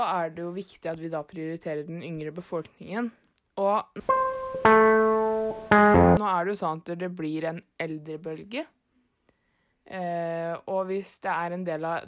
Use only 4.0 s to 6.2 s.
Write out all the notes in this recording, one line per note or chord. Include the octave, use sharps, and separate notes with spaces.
C5
A3
G#3
F2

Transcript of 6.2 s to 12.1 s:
nå er det jo sånn at det blir en eldrebølge. Eh, og hvis det er en del av